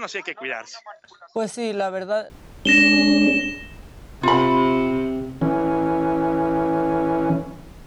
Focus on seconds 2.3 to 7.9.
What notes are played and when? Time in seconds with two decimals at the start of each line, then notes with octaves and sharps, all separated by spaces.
2.65 G#3 C#4 D4 A#6 E7 G7
4.23 C3 F4 B5
5.41 E3 C#4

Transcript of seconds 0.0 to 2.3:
así hay que cuidarse. Pues sí, la verdad,